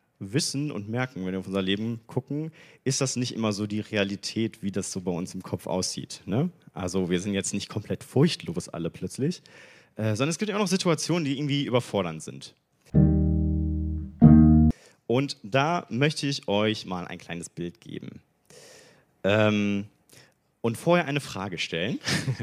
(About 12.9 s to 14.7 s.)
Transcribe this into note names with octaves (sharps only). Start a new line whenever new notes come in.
D#2 D#3 G3
D#2 D#3 A#3